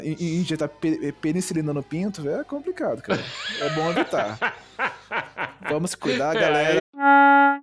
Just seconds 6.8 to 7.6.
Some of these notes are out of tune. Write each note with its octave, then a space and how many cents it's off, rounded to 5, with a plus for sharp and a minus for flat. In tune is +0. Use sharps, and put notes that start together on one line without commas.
C#4 +20